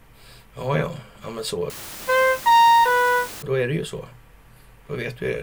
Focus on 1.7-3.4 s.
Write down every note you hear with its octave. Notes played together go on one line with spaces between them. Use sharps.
C5
A#5
B4